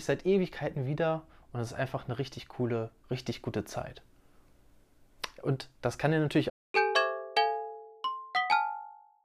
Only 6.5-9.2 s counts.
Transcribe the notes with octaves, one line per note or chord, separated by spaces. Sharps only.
G4 A4 G#5 G6 D7
C5 E5 C#6 D6 G#6 E7
A4 F5 G#5 G#6 G7
C6
F#5 D#6 B6 G7
G#5 A5 F6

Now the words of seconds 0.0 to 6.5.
ich seit Ewigkeiten wieder und es ist einfach eine richtig coole, richtig gute Zeit. Und das kann dir natürlich